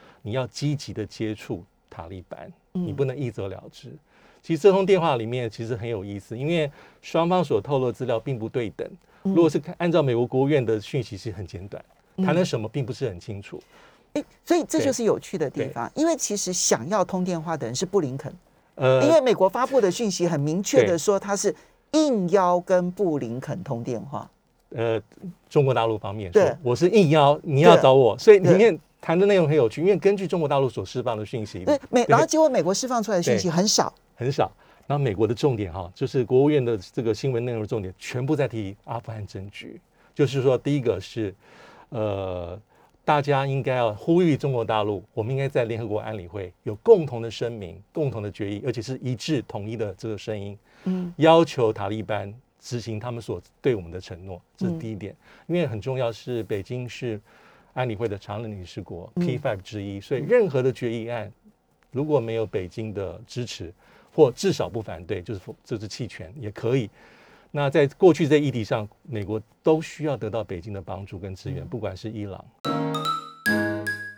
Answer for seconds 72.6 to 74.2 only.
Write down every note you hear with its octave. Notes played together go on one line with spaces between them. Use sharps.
D#3 A#3 C#4 E6
D#6
E6
G#2 E3 G#3 G#6
G#6